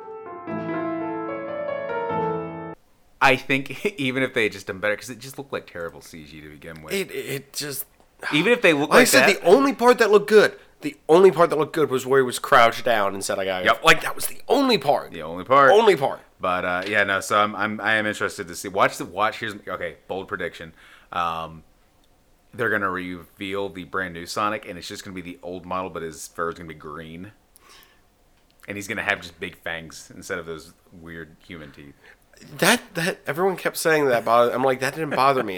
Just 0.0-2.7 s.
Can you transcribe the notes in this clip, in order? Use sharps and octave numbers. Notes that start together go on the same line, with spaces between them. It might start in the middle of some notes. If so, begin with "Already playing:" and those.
Already playing: G4 A4
F4
A2 E3 A3 E4
E4
F4
A4
C#5
D5
C#5
A#4
F2 E3 A3 A4